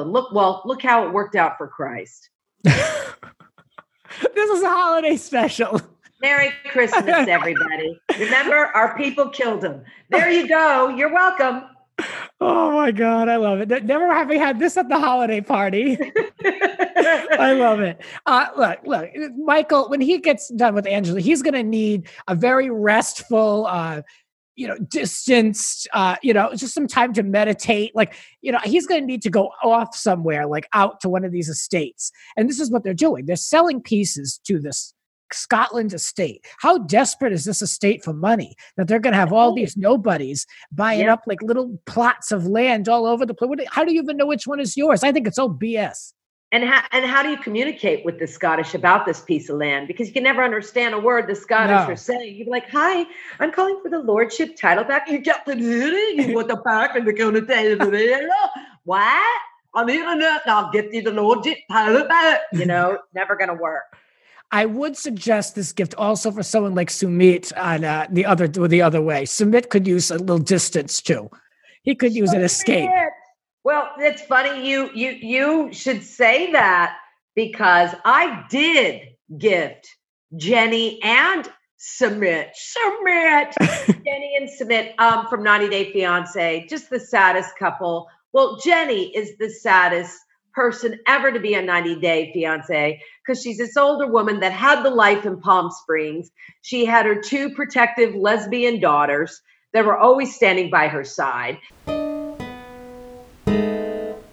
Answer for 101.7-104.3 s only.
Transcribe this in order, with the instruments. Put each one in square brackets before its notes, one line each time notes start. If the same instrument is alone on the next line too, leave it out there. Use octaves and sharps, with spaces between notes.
[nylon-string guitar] D4 D#5
B3
G#3 A3 B3 D#4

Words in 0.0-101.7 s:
Look, well, look how it worked out for Christ. this is a holiday special. Merry Christmas, everybody. Remember, our people killed him. There you go. You're welcome. Oh my God, I love it. Never have we had this at the holiday party. I love it. Uh, look, look, Michael, when he gets done with Angela, he's going to need a very restful, uh, you know, distanced, uh, you know, just some time to meditate. Like, you know, he's going to need to go off somewhere, like out to one of these estates. And this is what they're doing. They're selling pieces to this Scotland estate. How desperate is this estate for money that they're going to have all these nobodies buying yeah. up like little plots of land all over the place? How do you even know which one is yours? I think it's all BS. And how, and how do you communicate with the Scottish about this piece of land? Because you can never understand a word the Scottish no. are saying. You're like, "Hi, I'm calling for the lordship title back. You got the you want the back and they're gonna tell the connotation. What? On the internet, I'll get you the lordship title back. You know, never gonna work. I would suggest this gift also for someone like Sumit on uh, the other the other way. Sumit could use a little distance too. He could use Sumit. an escape. Well, it's funny you you you should say that because I did gift Jenny and Submit, Sumit, Jenny and Sumit um, from 90 Day Fiance, just the saddest couple. Well, Jenny is the saddest person ever to be a 90 Day Fiance because she's this older woman that had the life in Palm Springs. She had her two protective lesbian daughters that were always standing by her side.